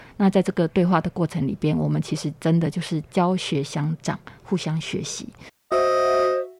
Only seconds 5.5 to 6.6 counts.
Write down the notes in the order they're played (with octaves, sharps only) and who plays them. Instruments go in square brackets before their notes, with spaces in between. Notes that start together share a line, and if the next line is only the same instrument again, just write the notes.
[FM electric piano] F#4 E5 [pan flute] C5 [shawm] D#5